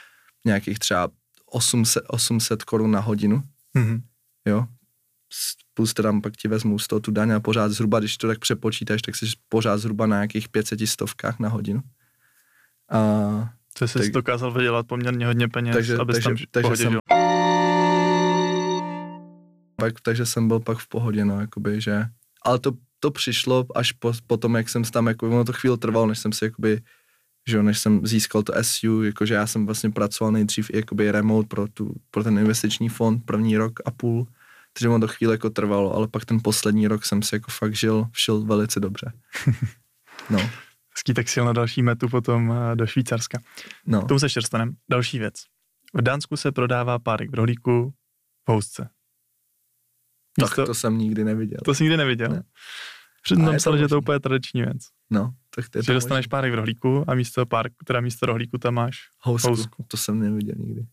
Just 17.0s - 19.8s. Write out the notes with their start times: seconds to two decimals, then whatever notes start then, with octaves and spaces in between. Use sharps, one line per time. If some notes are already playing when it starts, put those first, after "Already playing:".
17.11 F3 D4 F#4 F5 A#5